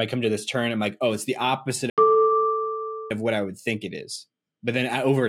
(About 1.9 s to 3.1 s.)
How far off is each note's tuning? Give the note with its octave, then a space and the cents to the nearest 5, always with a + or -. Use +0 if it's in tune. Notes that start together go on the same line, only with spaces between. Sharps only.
A4 +0 D6 +0